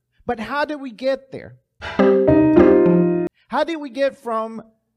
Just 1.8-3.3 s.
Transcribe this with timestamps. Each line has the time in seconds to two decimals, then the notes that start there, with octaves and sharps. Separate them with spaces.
1.99 G3 C4 G4 C5
2.27 C3 D#4
2.56 G3 C4 F4 G4 C5
2.86 F3